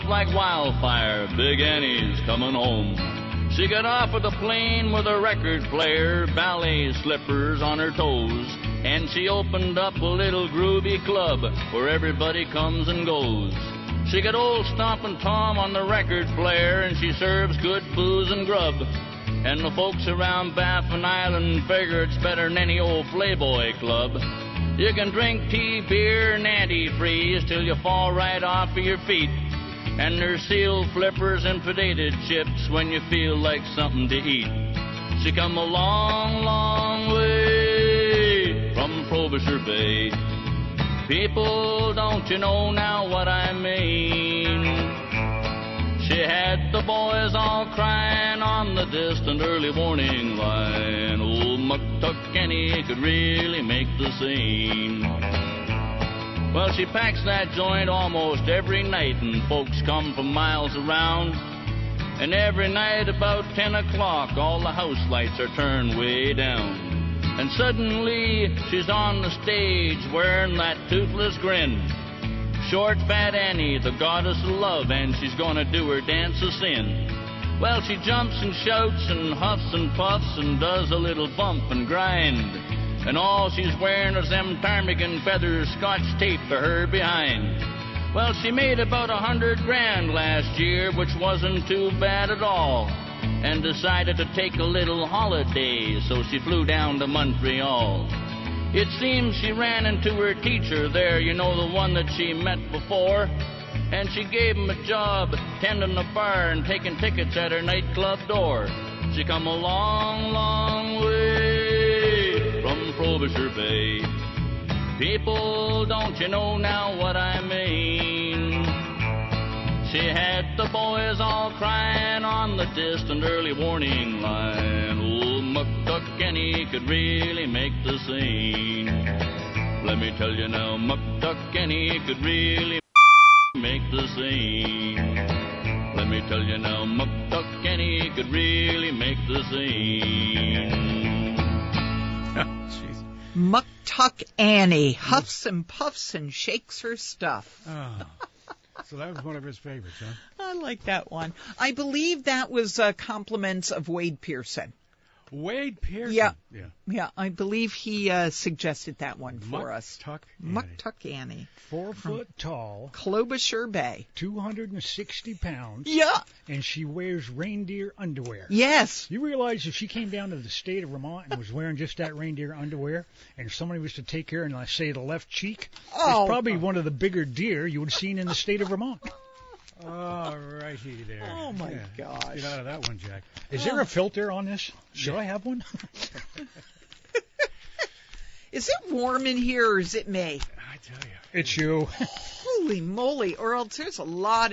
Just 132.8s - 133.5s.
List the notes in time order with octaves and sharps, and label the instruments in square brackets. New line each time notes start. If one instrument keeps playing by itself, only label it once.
[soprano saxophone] D6